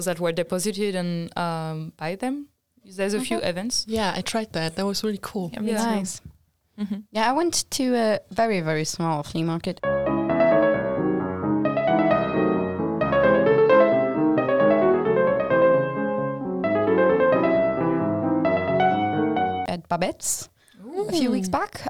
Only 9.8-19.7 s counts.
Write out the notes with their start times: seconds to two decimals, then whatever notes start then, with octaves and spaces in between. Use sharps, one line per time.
9.83 C#2 C#5
10.06 C#3 G#3 C#4 E4 D#5
10.29 E2 E5
10.40 E5
10.51 D#3 A3 D#4 C#5
10.62 C#5
10.74 C2 C#5
10.97 C3 D#3 F#3
11.20 F#2
11.42 C#3 G#3 D#4
11.65 C#3 D#5
11.77 E5
11.87 E3 G#3 D#4 F#5
11.99 E5
12.10 C2 D#5
12.33 C3 D#3 F#3 A3
12.56 F#2
12.79 E3 A3 C#4
13.01 C#2 D#5
13.12 C#5
13.23 C3 E3 G#3 C5
13.34 C#5
13.46 C#3 A4
13.58 A4
13.69 G#3 C#4 E4 C5
13.80 E5
13.92 C3
14.14 D#3 A3 D#4
14.37 C3 D#5
14.49 C#5
14.60 D#3 G#3 C#5
14.70 E5
14.82 E2 F#4
14.94 G#4
15.05 C#3 F#3 A3 A4
15.16 C5
15.27 C2 C#5
15.40 D#5
15.50 C3 E3 A3 C5
15.62 C5
15.73 C#3
15.96 G#3 C#4
16.18 C#3
16.41 F#3 C4
16.64 G#2 E5
16.75 G#4
16.87 F#3 C#4 E4 A4
16.98 C5
17.09 E2 A4
17.20 C5
17.32 C3 F#3 C#4 E4 D#5
17.44 E5
17.54 C2
17.77 C3 E3
18.00 G#2
18.22 E3 C4 D#4
18.45 F#2 E5
18.57 E5
18.68 C#3 F#3 E5
18.80 F#5
18.91 G#2
19.13 D#3 A3
19.36 F#2 F#5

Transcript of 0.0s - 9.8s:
that were deposited and um, buy them. There's a few events. Yeah, I tried that. That was really cool. Yeah, Yeah. too. Nice. Mhm. Yeah, I went to a very very small flea market